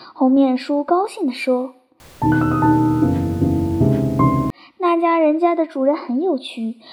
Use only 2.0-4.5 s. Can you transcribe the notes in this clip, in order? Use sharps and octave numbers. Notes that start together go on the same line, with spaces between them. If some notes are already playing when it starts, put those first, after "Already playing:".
E1 D#2 D#3 A5
F#6
E6
D#6
E1 D#2 D#3 A5
F#1 E2 C#3 E3
F#1 E2 C#3 E3
C#2 C3 D#3 G#3
C#2 C3 D#3 G#3 C6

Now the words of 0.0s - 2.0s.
红面书高兴地说。